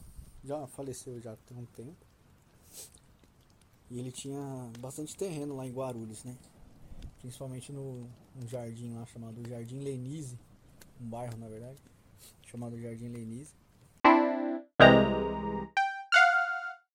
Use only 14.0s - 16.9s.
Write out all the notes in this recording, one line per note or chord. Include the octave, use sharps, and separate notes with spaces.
C4 D4 E4
C2 E3 G#3 G4 A#5
G5
F5 F#5 F6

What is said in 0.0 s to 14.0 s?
já faleceu já tem um tempo. E ele tinha bastante terreno lá em Guarulhos, né? Principalmente no, num jardim lá chamado Jardim Lenise. Um bairro, na verdade. Chamado Jardim Lenise.